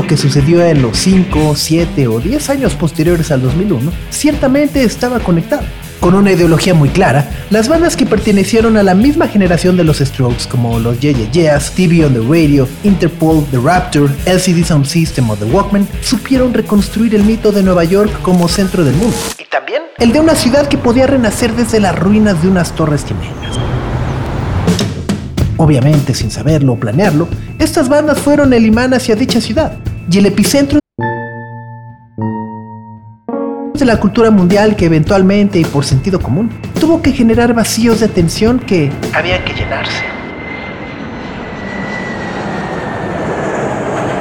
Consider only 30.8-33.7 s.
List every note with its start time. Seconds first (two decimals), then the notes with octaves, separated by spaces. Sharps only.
30.99 A#2 A5 A6
32.18 A2 A#5
33.29 A#3 C#4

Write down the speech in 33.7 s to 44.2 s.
de la cultura mundial que eventualmente y por sentido común tuvo que generar vacíos de atención que habían que llenarse.